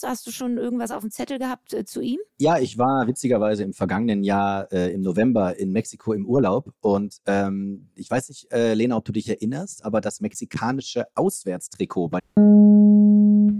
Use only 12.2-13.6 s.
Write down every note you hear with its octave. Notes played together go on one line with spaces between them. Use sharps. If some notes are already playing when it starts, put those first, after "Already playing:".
G#3